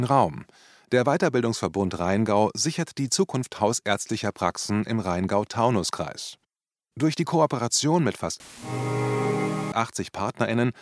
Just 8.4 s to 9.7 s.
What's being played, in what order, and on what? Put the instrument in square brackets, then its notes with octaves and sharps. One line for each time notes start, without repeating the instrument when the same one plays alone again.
[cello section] B2 D#3 G3 C4 G#4